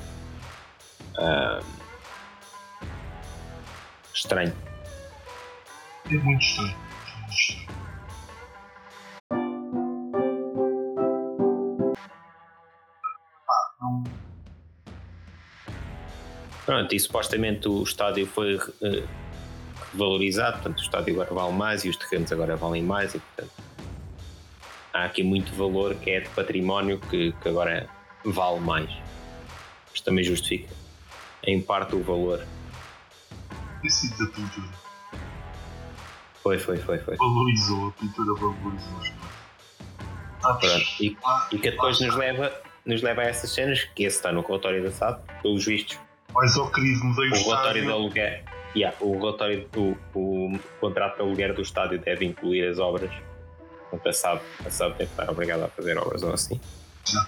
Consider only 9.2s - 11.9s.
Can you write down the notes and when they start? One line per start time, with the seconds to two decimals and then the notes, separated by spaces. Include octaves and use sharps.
9.31 B3 D4 F4 D5
9.73 B3 F4
10.14 C4 G4 D5
10.55 C4 G4
10.97 C4 E4 G4 E5
11.39 G3 B3 D4 G4
11.79 G3 C4 E4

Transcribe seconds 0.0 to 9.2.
Ah, estranho. É muito estranho. Muito estranho.